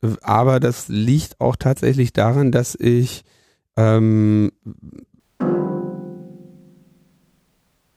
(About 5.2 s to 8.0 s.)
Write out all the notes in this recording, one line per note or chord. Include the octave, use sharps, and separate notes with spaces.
D3 D#3 F3 G3 B3 C4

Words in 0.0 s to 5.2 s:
aber das liegt auch tatsächlich daran, dass ich ähm,